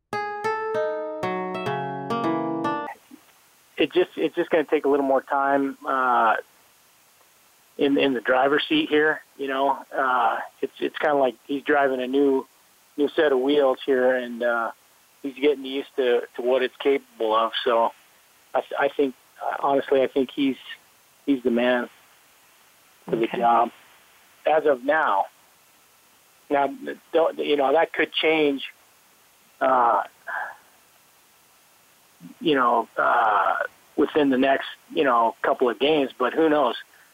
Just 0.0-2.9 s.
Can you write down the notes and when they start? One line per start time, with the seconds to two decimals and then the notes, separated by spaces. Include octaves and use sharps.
0.13 G#4
0.44 A4
0.74 D#4
1.23 F#3
1.54 E5
1.66 C#3
2.10 A#3
2.24 E3
2.64 D4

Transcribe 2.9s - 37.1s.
it just it's just going to take a little more time uh, in in the driver's seat here. You know, uh, it's it's kind of like he's driving a new new set of wheels here, and uh, he's getting used to to what it's capable of. So, I, I think uh, honestly, I think he's he's the man for the job as of now. Now, don't, you know that could change. Uh, you know, uh, within the next you know couple of games, but who knows?